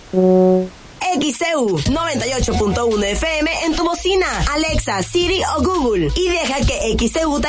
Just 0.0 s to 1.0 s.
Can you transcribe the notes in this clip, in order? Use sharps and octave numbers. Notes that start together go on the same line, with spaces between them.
F#3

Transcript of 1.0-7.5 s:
XEU 98.1 FM en tu bocina, Alexa, Siri o Google y deja que XEU te